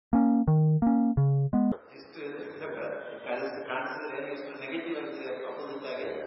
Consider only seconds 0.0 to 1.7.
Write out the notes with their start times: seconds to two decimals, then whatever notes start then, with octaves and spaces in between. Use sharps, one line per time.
0.13 A#3 C#4
0.48 D#3
0.82 A#3 C#4
1.17 C#3
1.53 G#3 B3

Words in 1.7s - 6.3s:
ಇಷ್ಟು ಕಾಣಿಸ್- ಕಾಣಿಸಿದ್ರೆ ಎಷ್ಟು ನೆಗೆಟಿವ್ ಆಗಿದೆ ಅಪೋಸಿಟ್ ಆಗಿ